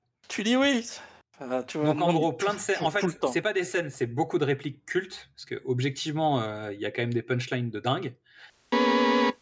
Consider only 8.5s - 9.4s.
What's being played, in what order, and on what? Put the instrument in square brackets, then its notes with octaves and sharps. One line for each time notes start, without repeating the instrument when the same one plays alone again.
[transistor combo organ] A#3 B3 C#4 G#4 B4